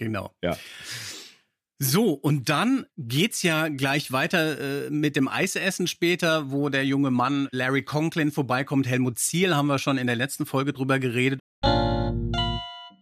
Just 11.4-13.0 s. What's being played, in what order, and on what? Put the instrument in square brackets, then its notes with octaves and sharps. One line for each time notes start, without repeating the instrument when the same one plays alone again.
[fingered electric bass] G#1 A#2 [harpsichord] C#4 D4 F4
[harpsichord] F5 B5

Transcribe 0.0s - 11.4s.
Genau. Ja. So, und dann geht's ja gleich weiter äh, mit dem Eisessen später, wo der junge Mann Larry Conklin vorbeikommt. Helmut Ziel haben wir schon in der letzten Folge drüber geredet.